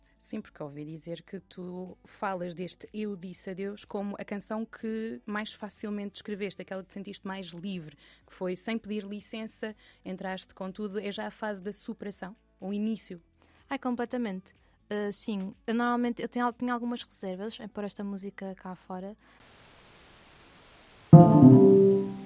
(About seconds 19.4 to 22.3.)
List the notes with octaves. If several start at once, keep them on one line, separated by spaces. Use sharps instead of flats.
F3
A3
D4
C3
G3